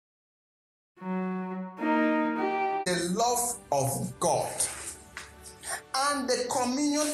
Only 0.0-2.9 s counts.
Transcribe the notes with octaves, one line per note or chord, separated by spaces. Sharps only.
F#3
A#3 D#4
G4